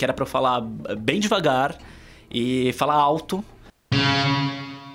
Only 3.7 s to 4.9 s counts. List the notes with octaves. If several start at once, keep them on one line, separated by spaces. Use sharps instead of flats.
C#3